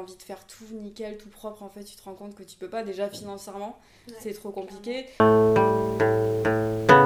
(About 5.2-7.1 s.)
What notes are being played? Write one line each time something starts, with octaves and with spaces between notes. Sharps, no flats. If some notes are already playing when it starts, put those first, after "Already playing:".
Already playing: A2 A3
G3
A2
A2
C#3 B3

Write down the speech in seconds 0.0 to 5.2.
envie de faire tout nickel, tout propre. En fait, tu te rends compte que tu peux pas. Déjà, financièrement, c'est trop compliqué.